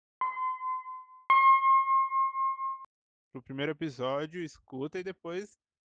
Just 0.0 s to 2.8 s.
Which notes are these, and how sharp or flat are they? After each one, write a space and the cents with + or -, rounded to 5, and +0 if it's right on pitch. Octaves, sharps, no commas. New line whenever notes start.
C6 -35
C6 +40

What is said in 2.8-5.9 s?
pro primeiro episódio, escuta e depois